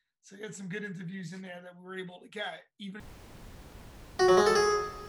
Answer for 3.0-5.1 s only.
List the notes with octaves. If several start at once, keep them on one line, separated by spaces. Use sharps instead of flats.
F#4
F#3
G#3
A4
G#4